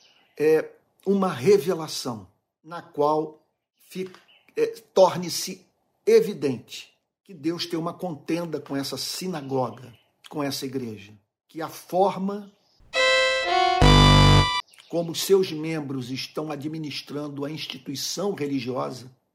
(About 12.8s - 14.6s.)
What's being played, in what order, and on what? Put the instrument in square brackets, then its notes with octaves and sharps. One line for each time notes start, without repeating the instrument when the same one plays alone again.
[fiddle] C5 E5
F4 F#4
[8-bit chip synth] G1 [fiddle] B5 D6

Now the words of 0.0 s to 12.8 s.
é, uma revelação na qual é, torne-se evidente que Deus tem uma contenda com essa sinagoga, com essa igreja, que a forma